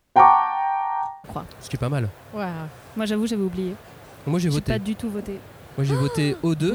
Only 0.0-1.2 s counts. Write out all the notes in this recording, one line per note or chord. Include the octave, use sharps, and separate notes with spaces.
F#5 G5 A5 A#5 C#6 D6